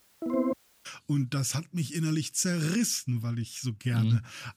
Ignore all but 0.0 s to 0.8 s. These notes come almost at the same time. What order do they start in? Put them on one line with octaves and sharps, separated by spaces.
E4 B3 C5 C4